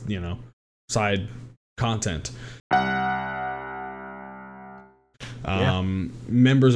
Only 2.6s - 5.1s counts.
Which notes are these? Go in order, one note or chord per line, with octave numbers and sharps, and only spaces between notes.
C2 F#5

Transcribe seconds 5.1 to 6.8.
Yeah. um, members